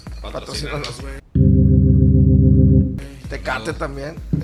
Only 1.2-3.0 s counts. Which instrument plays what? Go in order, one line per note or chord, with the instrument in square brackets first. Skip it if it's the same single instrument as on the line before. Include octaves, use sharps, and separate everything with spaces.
[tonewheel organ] D2 G2 C3